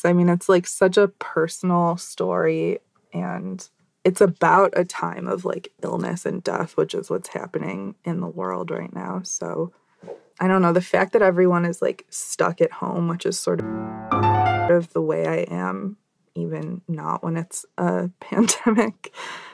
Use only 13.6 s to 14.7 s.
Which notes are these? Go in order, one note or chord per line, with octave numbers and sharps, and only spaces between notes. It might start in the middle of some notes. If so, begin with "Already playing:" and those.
Already playing: A2 F#3
G#2 F3 D6
A5
F#5
F5